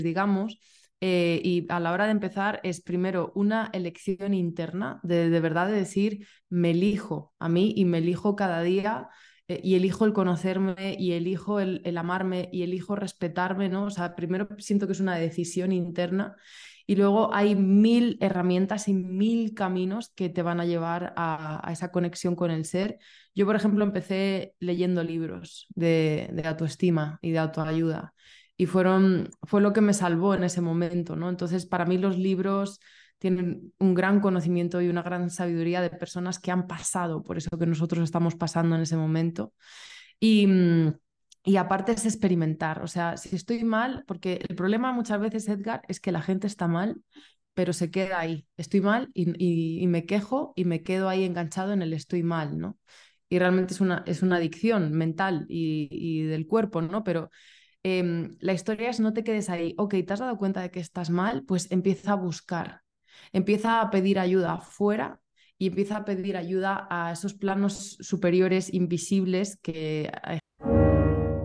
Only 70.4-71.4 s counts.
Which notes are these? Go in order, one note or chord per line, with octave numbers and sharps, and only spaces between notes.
D2 G2 A#2 D#3 A#3 C#4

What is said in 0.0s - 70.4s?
digamos, eh, y a la hora de empezar es primero una elección interna de, de verdad de decir, me elijo a mí y me elijo cada día eh, y elijo el conocerme y elijo el, el, amarme y elijo respetarme, ¿no? O sea, primero siento que es una decisión interna y luego hay mil herramientas y mil caminos que te van a llevar a, a esa conexión con el ser. Yo, por ejemplo, empecé leyendo libros de, de autoestima y de autoayuda y fueron, fue lo que me salvó en ese momento, ¿no? Entonces, para mí los libros tienen un gran conocimiento y una gran sabiduría de personas que han pasado por eso que nosotros estamos pasando en ese momento. Y, y aparte es experimentar, o sea, si estoy mal, porque el problema muchas veces, Edgar, es que la gente está mal, pero se queda ahí. Estoy mal y, y, me quejo y me quedo ahí enganchado en el estoy mal, ¿no? Y realmente es una, es una adicción mental y, y del cuerpo, ¿no? Pero Em, la historia es no te quedes ahí, ok, te has dado cuenta de que estás mal, pues empieza a buscar, empieza a pedir ayuda fuera y empieza a pedir ayuda a esos planos superiores invisibles que hay